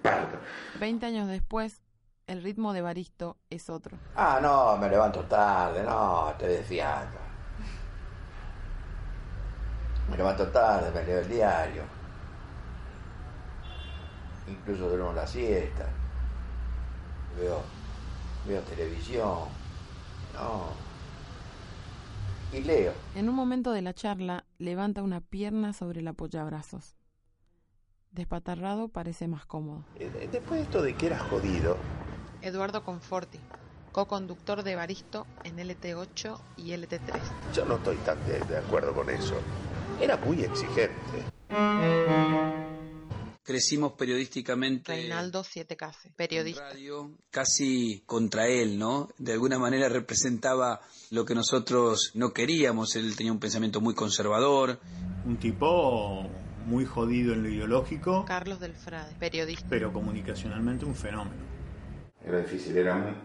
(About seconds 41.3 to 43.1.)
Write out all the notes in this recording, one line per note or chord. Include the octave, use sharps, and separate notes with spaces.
G#3
E3
D#3